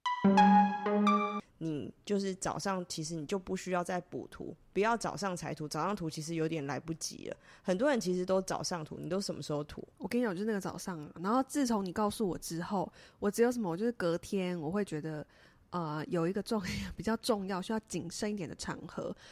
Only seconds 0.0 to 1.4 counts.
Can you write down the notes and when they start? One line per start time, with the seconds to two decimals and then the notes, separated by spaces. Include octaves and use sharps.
0.06 B5
0.24 G3
0.37 G#5
0.86 G#3
1.07 D6